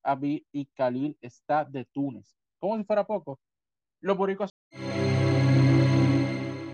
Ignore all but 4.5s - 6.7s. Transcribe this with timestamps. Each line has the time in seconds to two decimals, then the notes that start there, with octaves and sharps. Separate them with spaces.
4.70 G2 C3 C#4 E4 C7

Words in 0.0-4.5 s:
Abi y Khalil está de Túnez. Como si fuera poco, los boricuas